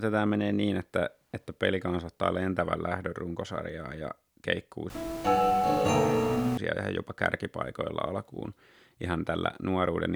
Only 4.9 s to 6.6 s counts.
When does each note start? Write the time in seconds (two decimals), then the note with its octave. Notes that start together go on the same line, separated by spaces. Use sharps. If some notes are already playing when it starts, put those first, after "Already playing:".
4.95 E4
5.25 G2 F#5 G#5 E6
5.64 A1 D2
5.85 B1 A3 A#3 C#5 D#5 G5
6.30 B2